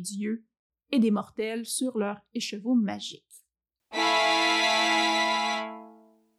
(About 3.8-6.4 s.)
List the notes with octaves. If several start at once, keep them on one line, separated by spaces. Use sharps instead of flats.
A3 E4 F5 G#5 B5 B6